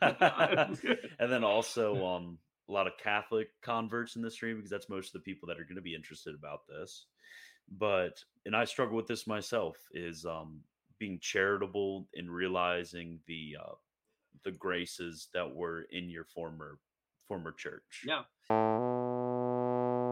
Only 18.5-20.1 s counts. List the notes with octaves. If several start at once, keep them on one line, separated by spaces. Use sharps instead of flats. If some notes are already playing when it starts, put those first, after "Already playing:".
Already playing: A2
B2